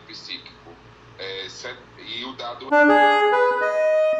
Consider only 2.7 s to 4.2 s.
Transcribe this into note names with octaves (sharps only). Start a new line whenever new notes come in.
D4
G#4
B4
D#5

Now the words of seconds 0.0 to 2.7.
psíquico. É, e o dado